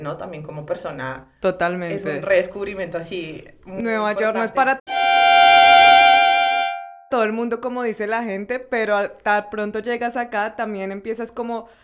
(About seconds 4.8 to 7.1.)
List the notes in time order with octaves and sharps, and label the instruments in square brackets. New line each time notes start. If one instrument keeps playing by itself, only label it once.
[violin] F5 G5